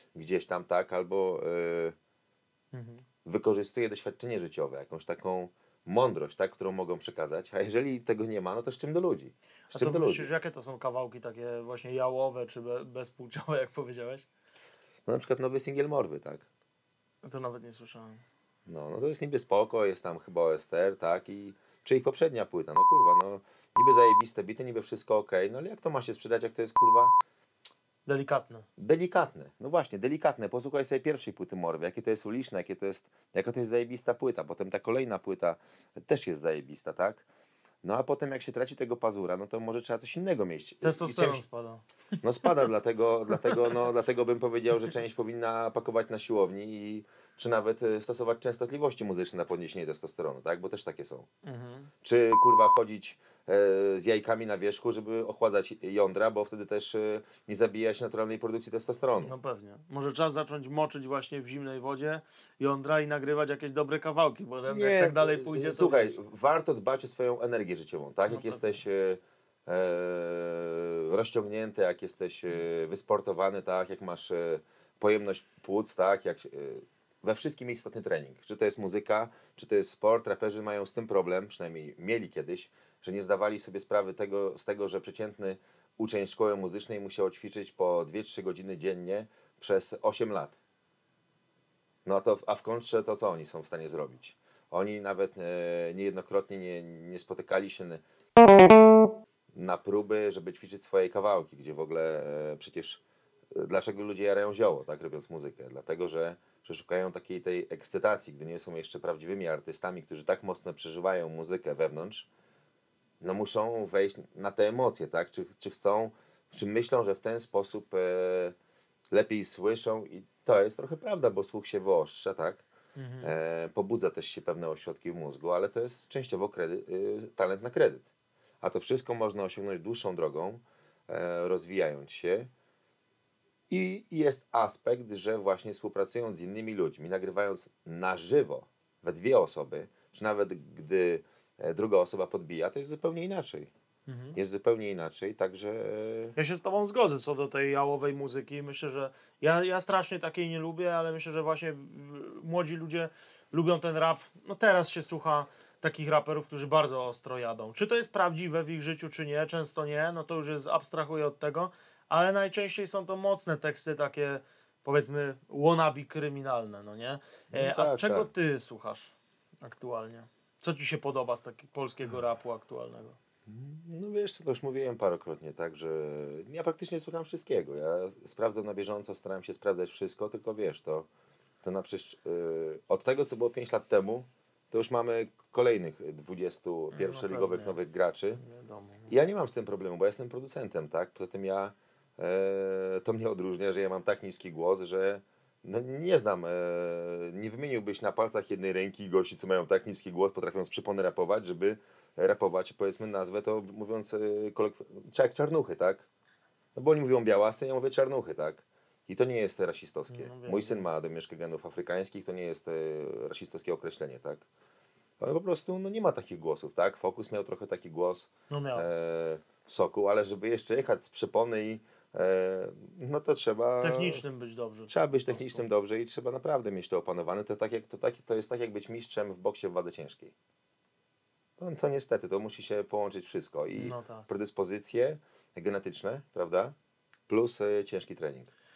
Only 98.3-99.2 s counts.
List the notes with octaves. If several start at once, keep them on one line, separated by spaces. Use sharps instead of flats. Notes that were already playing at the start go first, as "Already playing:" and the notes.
A#3
G3
F#3
A3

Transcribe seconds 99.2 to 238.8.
na próby, żeby ćwiczyć swoje kawałki, gdzie w ogóle e, przecież e, dlaczego ludzie jarają zioło, tak, robiąc muzykę? Dlatego, że, że szukają takiej tej ekscytacji, gdy nie są jeszcze prawdziwymi artystami, którzy tak mocno przeżywają muzykę wewnątrz, no muszą wejść na te emocje, tak? Czy, czy chcą, czy myślą, że w ten sposób e, lepiej słyszą i to jest trochę prawda, bo słuch się wyostrza, tak? E, pobudza też się pewne ośrodki w mózgu, ale to jest częściowo kredyt, y, talent na kredyt. A to wszystko można osiągnąć dłuższą drogą, e, rozwijając się. I jest aspekt, że właśnie współpracując z innymi ludźmi, nagrywając na żywo we dwie osoby, czy nawet gdy e, druga osoba podbija, to jest zupełnie inaczej. Jest zupełnie inaczej, także e, Ja się z Tobą zgodzę co do tej jałowej muzyki. Myślę, że ja, ja strasznie takiej nie lubię, ale myślę, że właśnie młodzi ludzie lubią ten rap. No teraz się słucha takich raperów, którzy bardzo ostro jadą. Czy to jest prawdziwe w ich życiu, czy nie? Często nie, no to już jest abstrahuję od tego, ale najczęściej są to mocne teksty takie powiedzmy wannabe kryminalne, no nie? E, No A tak, czego tak. ty słuchasz aktualnie? Co ci się podoba z takiego polskiego rapu aktualnego? No wiesz, co to już mówiłem parokrotnie, tak, że ja praktycznie słucham wszystkiego. Ja sprawdzam na bieżąco, staram się sprawdzać wszystko, tylko wiesz, to, to na przecież yy, od tego, co było 5 lat temu, to już mamy kolejnych 20 pierwszoligowych pewnie. nowych graczy. Wiadomo. Ja nie mam z tym problemu, bo ja jestem producentem, tak? Poza tym ja, to mnie odróżnia, że ja mam tak niski głos, że no nie znam, e, nie wymieniłbyś na palcach jednej ręki gości, co mają tak niski głos, potrafią z przypony rapować, żeby rapować, powiedzmy nazwę to mówiąc e, jak czarnuchy, tak? No bo oni mówią białasy, ja mówię czarnuchy, tak? I to nie jest rasistowskie. No wiem. Mój syn ma domieszkę genów afrykańskich, to nie jest e, rasistowskie określenie, tak? Ale po prostu no, nie ma takich głosów, tak? Fokus miał trochę taki głos No miał. e, soku, ale żeby jeszcze jechać z przepony i e, no to trzeba... Technicznym być dobrze. Trzeba być technicznym dobrze i trzeba naprawdę mieć to opanowane. To, tak jak, to, tak, to jest tak jak być mistrzem w boksie w wadze ciężkiej. To, to niestety, to musi się połączyć wszystko. I No tak. predyspozycje genetyczne, prawda? Plus e, ciężki trening.